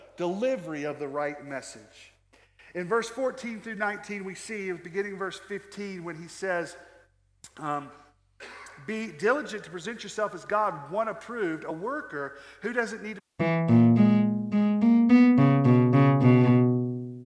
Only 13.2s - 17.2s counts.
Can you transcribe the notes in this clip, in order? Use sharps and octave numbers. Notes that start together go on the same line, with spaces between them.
E3
A#2
G#3
G#3
A#3
B3
C#3
B2
C#3
B2